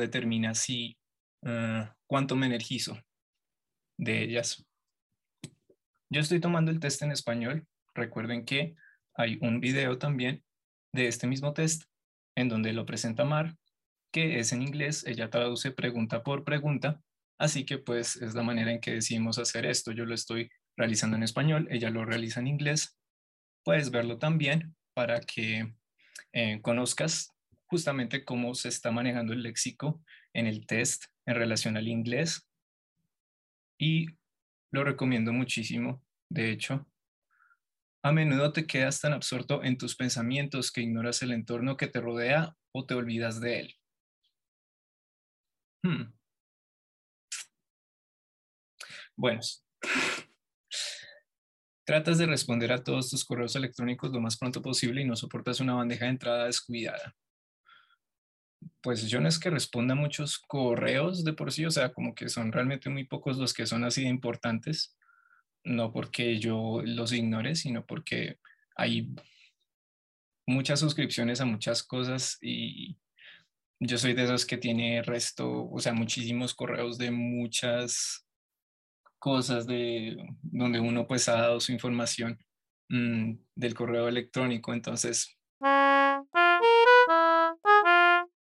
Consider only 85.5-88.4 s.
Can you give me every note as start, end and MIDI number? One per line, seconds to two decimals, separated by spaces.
85.64 86.17 61
86.36 86.57 65
86.62 86.81 70
86.86 87.02 71
87.09 87.48 64
87.67 87.79 68
87.85 88.18 65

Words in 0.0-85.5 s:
determina si ah, cuánto me energizo de ellas. Yo estoy tomando el test en español. Recuerden que hay un video también de este mismo test en donde lo presenta Mar, que es en inglés. Ella traduce pregunta por pregunta. Así que pues es la manera en que decidimos hacer esto. Yo lo estoy realizando en español, ella lo realiza en inglés. Puedes verlo también para que eh, conozcas justamente cómo se está manejando el léxico en el test en relación al inglés y lo recomiendo muchísimo, de hecho. A menudo te quedas tan absorto en tus pensamientos que ignoras el entorno que te rodea o te olvidas de él. Hmm. Bueno, tratas de responder a todos tus correos electrónicos lo más pronto posible y no soportas una bandeja de entrada descuidada. Pues yo no es que responda muchos correos de por sí, o sea, como que son realmente muy pocos los que son así de importantes, no porque yo los ignore, sino porque hay muchas suscripciones a muchas cosas y yo soy de esos que tiene resto, o sea, muchísimos correos de muchas cosas de donde uno pues ha dado su información mm, del correo electrónico, entonces